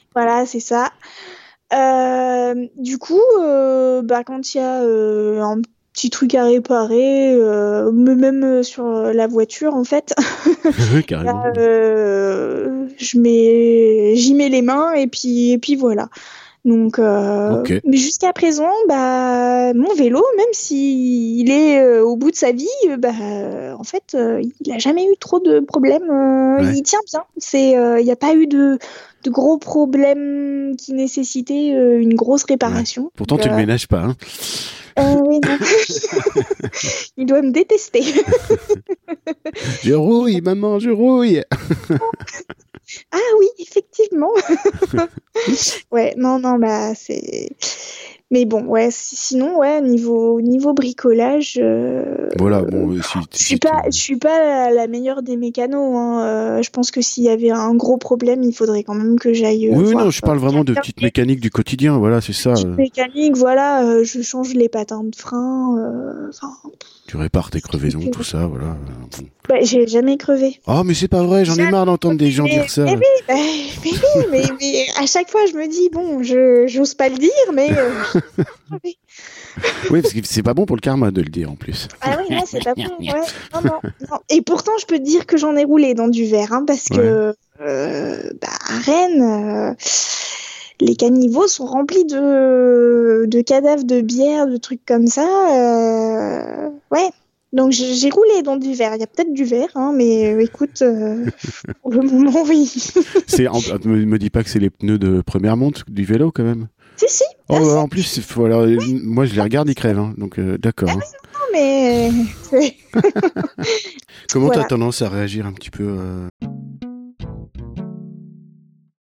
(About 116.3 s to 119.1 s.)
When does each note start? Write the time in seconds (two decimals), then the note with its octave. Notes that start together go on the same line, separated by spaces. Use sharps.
116.42 C#3 G#3 A#3
116.82 B3
117.20 G1 C2 A2 E3
117.55 C2 A#2
117.76 D#3 F#3 A3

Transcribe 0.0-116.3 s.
Voilà, c'est ça. du coup, bah quand il y a un petit truc à réparer, même sur la voiture en fait, Carrément. je mets, j'y mets les mains et puis et puis voilà. Donc, euh, mais jusqu'à présent, bah, mon vélo, même s'il il est euh, au bout de sa vie, euh, bah, en fait, il n'a jamais eu trop de problèmes. Il tient bien. C'est, il n'y a pas eu de, de gros problèmes qui nécessitaient une grosse réparation. Pourtant, tu ne le ménages pas. Hein oui, non. il doit me détester. je rouille, maman, je rouille. Ah oui, effectivement. ouais, non, non, bah c'est. Mais bon, ouais, sinon, ouais, niveau, niveau bricolage. Euh, voilà, bon, si, je suis pas, je suis pas la, meilleure des mécanos. Hein. Euh, je pense que s'il y avait un gros problème, il faudrait quand même que j'aille. Euh, oui, non, je parle vraiment de petites mécaniques du quotidien. Voilà, c'est ça. Petites mécaniques, voilà, je change les patins de frein. tu répares tes crevaisons, tout ça, voilà. Bah, j'ai jamais crevé. Oh, mais c'est pas vrai, j'en ai marre d'entendre des gens dire ça. Mais oui, bah, mais, oui mais, mais, à chaque fois, je me dis, bon, je j'ose pas le dire, mais. Oui, parce que c'est pas bon pour le karma de le dire en plus. Ah oui, non, c'est pas bon. Ouais. Non, non, non, Et pourtant, je peux te dire que j'en ai roulé dans du verre, hein, parce que euh, bah, à Rennes, euh, les caniveaux sont remplis de, de cadavres de bière, de trucs comme ça. Euh, ouais. Donc j'ai roulé dans du verre. Il y a peut-être du verre, hein, mais euh, écoute, euh, pour le moment, oui. c'est, me, me dis pas que c'est les pneus de première monte du vélo quand même. Si, si. Oh, en plus, faut, alors, moi je les regarde, ils crèvent. Hein, donc euh, d'accord. Ah, hein. non, mais. Comment tu as tendance à réagir un petit peu